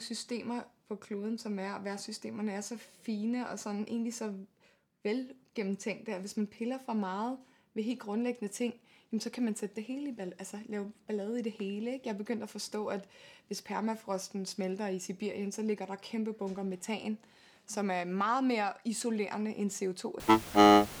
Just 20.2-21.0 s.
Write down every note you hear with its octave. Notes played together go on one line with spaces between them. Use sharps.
A2
G#2